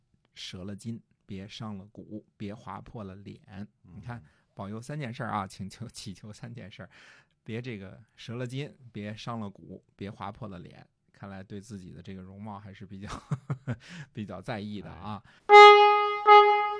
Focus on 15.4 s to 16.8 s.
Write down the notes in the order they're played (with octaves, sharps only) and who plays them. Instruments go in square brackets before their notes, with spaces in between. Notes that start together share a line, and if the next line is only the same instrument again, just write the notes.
[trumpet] G#4
G#4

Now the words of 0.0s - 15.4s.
折了筋，别伤了骨，别划破了脸。你看，保佑三件事啊，请求 祈求三件事，别这个折了筋，别伤了骨，别划破了脸。看来对自己的这个容貌还是比较比较在意的啊！